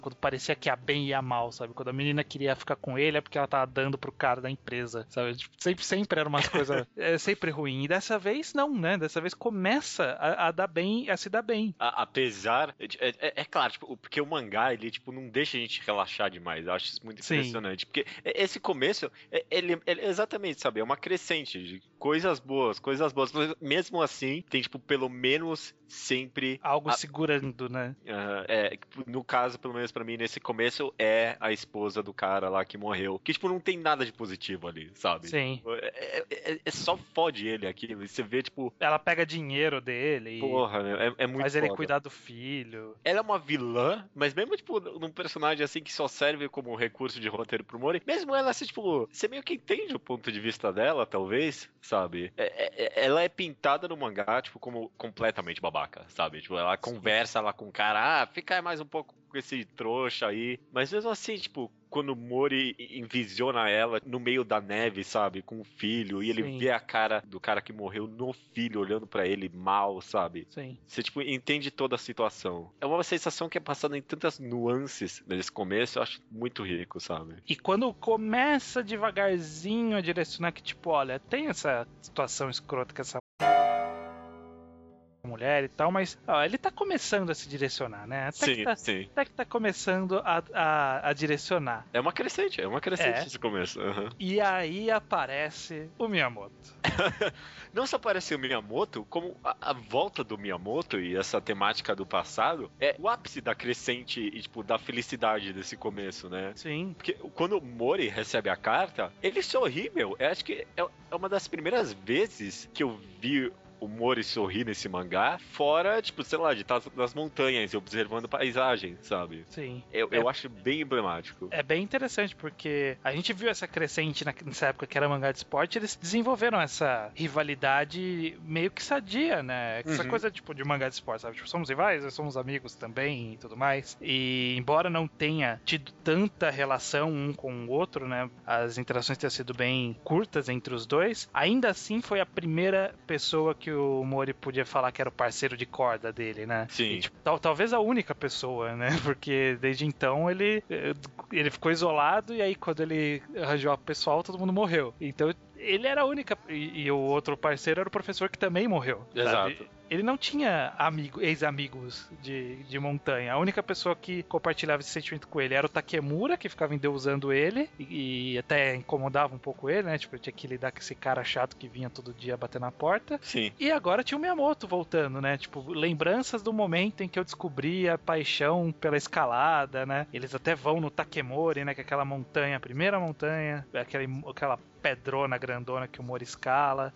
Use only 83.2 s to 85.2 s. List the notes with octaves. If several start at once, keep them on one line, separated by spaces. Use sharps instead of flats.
E2 G3 G#4 D5 F5 F#5